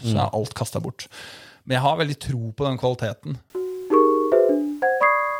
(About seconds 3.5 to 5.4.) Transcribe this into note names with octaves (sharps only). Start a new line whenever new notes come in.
F#4
D#4 G4 G#4 A#4 C#6
F#4 G#4 B4 C5 E5
D4
C5 F#5 G#6
D5 B5 C#6 D#6 G#6 C7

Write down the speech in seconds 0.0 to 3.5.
så er alt kasta bort. Men jeg har veldig tro på den kvaliteten.